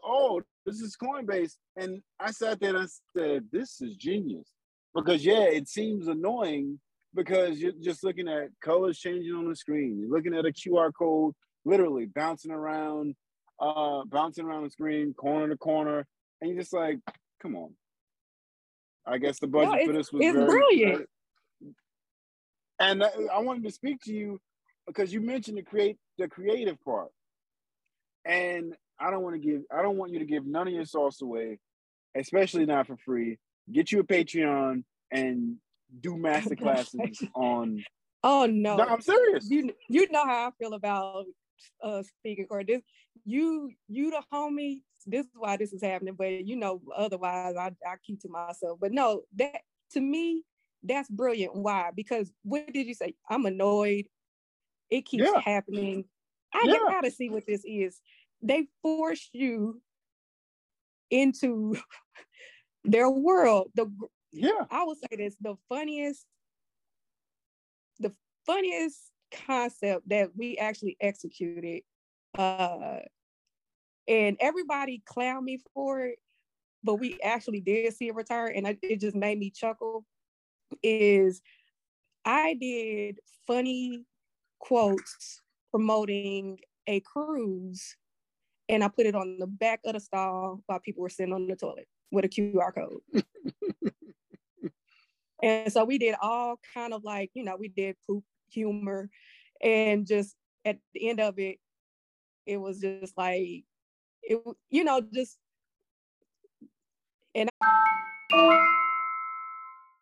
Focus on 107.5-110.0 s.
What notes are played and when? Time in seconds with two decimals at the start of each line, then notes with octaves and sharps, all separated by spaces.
107.61 A5 E6 G6
107.86 C#7
108.30 E4 E5 D6 D#7 F7
108.48 C6 E6 F6 C7 C#7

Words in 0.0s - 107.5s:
oh, this is Coinbase. And I sat there and I said, this is genius. Because yeah, it seems annoying because you're just looking at colors changing on the screen. You're looking at a QR code literally bouncing around, uh, bouncing around the screen, corner to corner. And you're just like, come on. I guess the budget no, for this was it's very, brilliant. Very, and I wanted to speak to you because you mentioned the create the creative part. And I don't want to give I don't want you to give none of your sauce away, especially not for free. Get you a Patreon and do master classes on Oh no. No, I'm serious. You you know how I feel about uh speaking court. This you you the homie. This is why this is happening. But you know, otherwise I, I keep to myself. But no, that to me, that's brilliant. Why? Because what did you say? I'm annoyed. It keeps yeah. happening. I yeah. gotta see what this is they force you into their world. The yeah, I would say this the funniest, the funniest concept that we actually executed. Uh, and everybody clown me for it, but we actually did see a return, and I, it just made me chuckle. Is I did funny quotes promoting a cruise and I put it on the back of the stall while people were sitting on the toilet with a QR code. and so we did all kind of like, you know, we did poop humor and just at the end of it, it was just like it, you know, just and